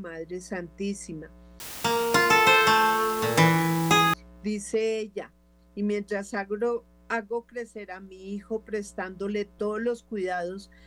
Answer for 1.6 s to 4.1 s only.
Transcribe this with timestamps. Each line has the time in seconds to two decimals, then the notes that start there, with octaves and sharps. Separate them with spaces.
1.84 A#3
2.14 F4
2.30 A4
2.47 C5
2.67 A3
3.22 A#2
3.37 E3
3.91 G#4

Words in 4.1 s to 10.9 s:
Dice ella, y mientras hago crecer a mi hijo prestándole todos los cuidados